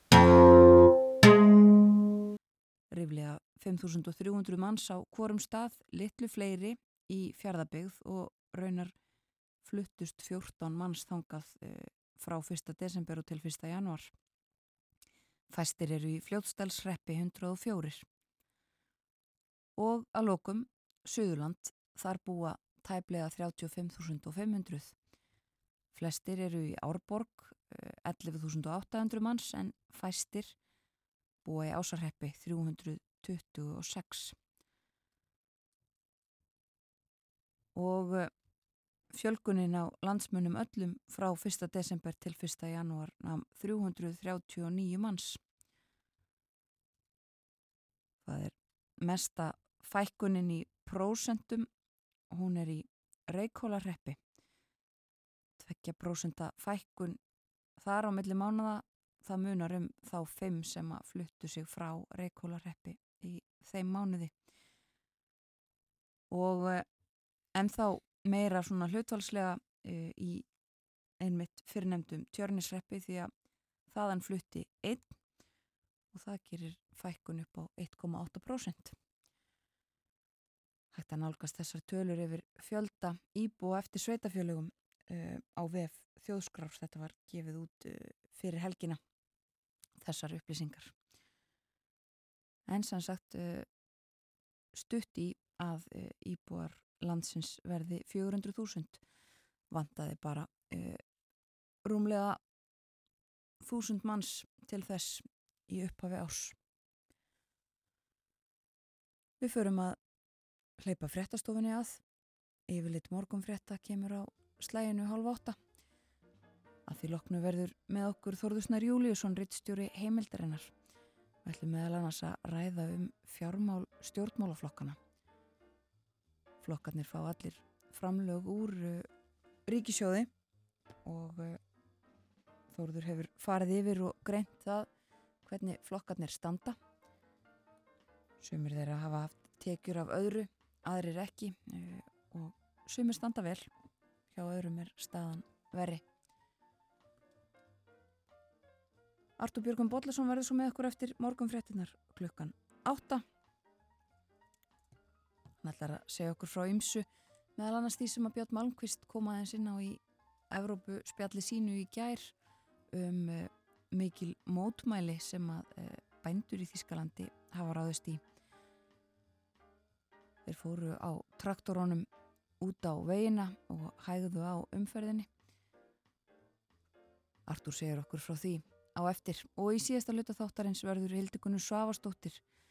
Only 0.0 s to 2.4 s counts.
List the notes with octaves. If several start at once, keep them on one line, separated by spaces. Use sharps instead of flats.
F2
G#3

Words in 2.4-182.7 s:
Riflega 5.300 manns á hvorum stað, litlu fleiri í fjárðabegð og raunar fluttust 14 manns þangað e, frá 1. desember og til 1. januar. Fæstir eru í fljóttstælsreppi 104. Og að lokum, Suðurland, þar búa tæplega 35.500. Flestir eru í Árborg, 11.800 manns en fæstir búa í ásarheppi 326 og eh, fjölgunin á landsmunum öllum frá 1. desember til 1. janúar namn 339 manns það er mesta fækkunin í prósentum hún er í reikólarheppi 2% fækkun þar á milli mánuða það munar um þá fimm sem að fluttu sig frá Reykjólarreppi í þeim mánuði og eh, en þá meira svona hlutvalslega e, í einmitt fyrirnemdum tjörnisreppi því að þaðan flutti einn og það gerir fækkun upp á 1,8%. Hægt að nálgast þessar tölur yfir fjölda íbú eftir sveitafjölugum uh, á VF þjóðskráfs. Þetta var gefið út uh, fyrir helgina þessar upplýsingar. En sem sagt uh, stutt í að uh, íbúar landsins verði 400.000 vandaði bara uh, rúmlega þúsund manns til þess í upphafi ás. Við förum að hleypa fréttastofunni að, yfirleitt morgunfrétta kemur á slæginu halv åtta. Að því loknu verður með okkur Þorðusnar Júliusson rittstjóri heimildarinnar. Við ætlum meðal annars að ræða um fjármál stjórnmálaflokkana. Flokkarnir fá allir framlög úr uh, ríkisjóði og uh, Þorður hefur farið yfir og greint það hvernig flokkarnir standa. Sumir þeirra hafa haft tekjur af öðru, aðrir ekki uh, og sumir standa vel. Hjá öðrum er staðan verri. Artur Björgum Bodlason verður svo með okkur eftir morgunfréttinar klukkan 8. Hann ætlar að segja okkur frá ymsu meðal annars því sem að Björn Malmqvist kom aðeins inn á í Evrópu spjalli sínu í gær um uh, mikil mótmæli sem að uh, bændur í Þískalandi hafa ráðist í. Þeir fóru á traktorónum út á veginna og hægðu á umferðinni. Artur segir okkur frá því. Á eftir. Og í síðasta luta þáttarins verður Hildegunur Svavastóttir